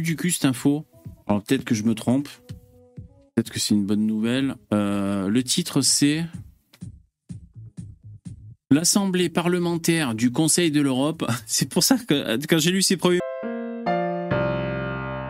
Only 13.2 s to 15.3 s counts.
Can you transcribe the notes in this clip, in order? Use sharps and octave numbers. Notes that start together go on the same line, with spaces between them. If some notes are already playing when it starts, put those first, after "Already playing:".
Already playing: C5 E5
A#3
F3 D5 F5
C2